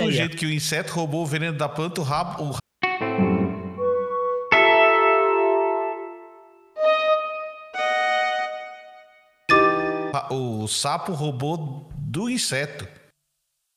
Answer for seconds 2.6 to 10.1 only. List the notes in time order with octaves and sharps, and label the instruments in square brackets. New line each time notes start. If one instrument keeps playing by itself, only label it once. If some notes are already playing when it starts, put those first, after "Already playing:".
[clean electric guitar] F#4
A2 A3 C4
[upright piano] F#2 G3
[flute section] B4 C#6
[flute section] F4 G4 A#5 [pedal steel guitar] A4 E5
[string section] D#5
[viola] D#5 F#5
[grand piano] E3 D#4 G4 [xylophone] D6 A6 D#7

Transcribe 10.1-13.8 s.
o, o sapo roubou do inseto.